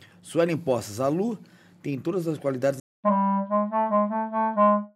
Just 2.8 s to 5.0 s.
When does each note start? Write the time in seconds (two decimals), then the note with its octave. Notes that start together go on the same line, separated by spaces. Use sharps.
3.05 G#3
3.09 G3
3.49 G#3
3.70 A3
3.89 G#3
4.09 A3
4.29 A3
4.56 G#3